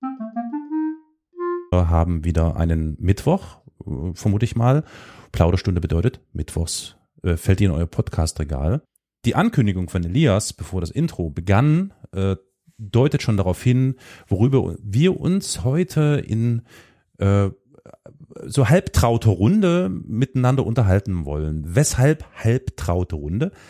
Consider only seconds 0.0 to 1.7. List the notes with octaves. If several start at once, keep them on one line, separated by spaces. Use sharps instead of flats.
C4
A3
A#3
D4
D#4
F4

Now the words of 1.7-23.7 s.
haben wieder einen Mittwoch, vermute ich mal. Plauderstunde bedeutet, Mittwochs äh, fällt ihr in euer Podcast-Regal. Die Ankündigung von Elias, bevor das Intro begann, äh, deutet schon darauf hin, worüber wir uns heute in äh, so halbtraute Runde miteinander unterhalten wollen. Weshalb halbtraute Runde?